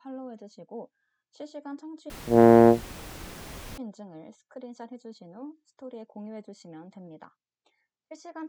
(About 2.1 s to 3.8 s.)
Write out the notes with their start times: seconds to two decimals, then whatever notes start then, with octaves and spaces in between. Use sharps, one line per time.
2.30 A#2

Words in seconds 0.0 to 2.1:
팔로우 해주시고 실시간 청취